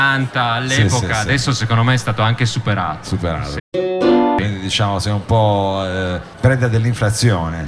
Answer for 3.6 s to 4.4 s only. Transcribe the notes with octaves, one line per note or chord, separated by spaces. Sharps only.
F#3
B3 D4 F4